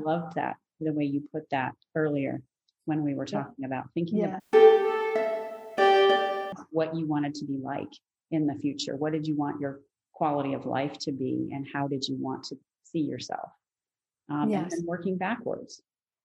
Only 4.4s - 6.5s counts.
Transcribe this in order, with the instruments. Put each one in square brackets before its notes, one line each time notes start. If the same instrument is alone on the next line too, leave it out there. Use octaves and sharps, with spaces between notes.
[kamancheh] G4 [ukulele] A4
[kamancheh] A4
[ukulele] E5
[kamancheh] G4 [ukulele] D5
[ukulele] D5